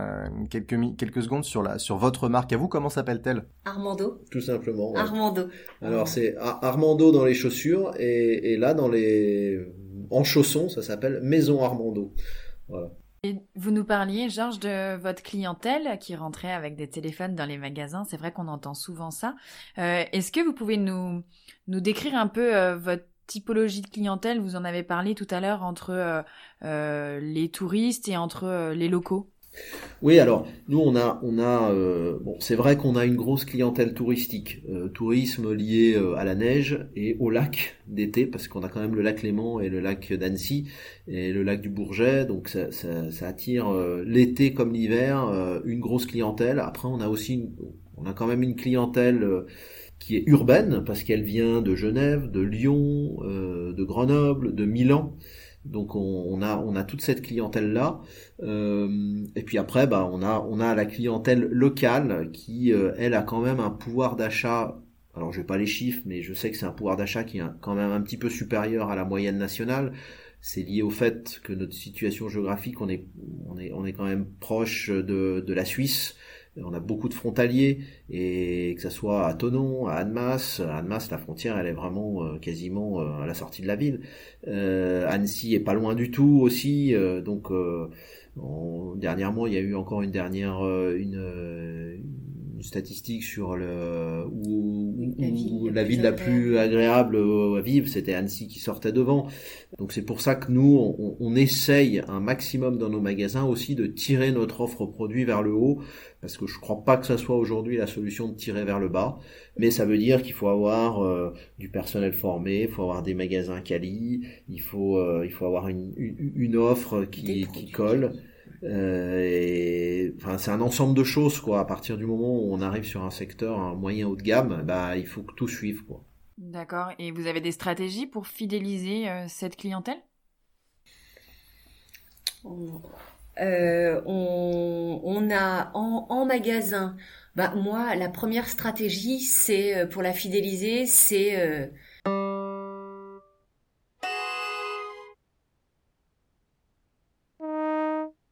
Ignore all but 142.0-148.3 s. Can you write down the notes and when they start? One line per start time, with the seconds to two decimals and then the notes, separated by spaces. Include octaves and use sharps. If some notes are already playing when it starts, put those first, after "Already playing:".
142.06 G3
144.03 F#4 G#4 B4 C6 D#6 F#6 E7
147.41 D#4